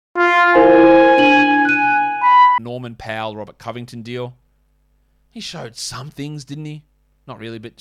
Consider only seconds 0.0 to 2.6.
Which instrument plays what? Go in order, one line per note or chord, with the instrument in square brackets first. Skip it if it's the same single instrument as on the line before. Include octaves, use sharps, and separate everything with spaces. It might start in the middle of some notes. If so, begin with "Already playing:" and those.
[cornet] F4
[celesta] E4 A#4 C5 [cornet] G#5
[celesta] D4 D#7 F#7
F#6 D#7
[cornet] B5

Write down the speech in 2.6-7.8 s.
Norman Powell Robert Covington deal. He showed some things, didn't he? Not really, but